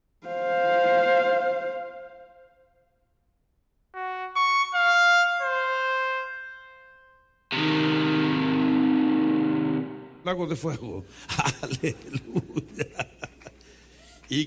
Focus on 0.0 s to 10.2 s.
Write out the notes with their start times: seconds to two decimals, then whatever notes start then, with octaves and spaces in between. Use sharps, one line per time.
0.27 C5 F5
3.95 F#4
4.36 C#6
4.75 F5
5.42 C5
7.53 C3 D#3